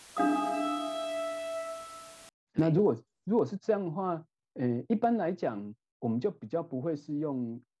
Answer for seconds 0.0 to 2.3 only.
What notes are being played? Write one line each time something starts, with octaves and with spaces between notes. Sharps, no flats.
D4 E5 F5 D#6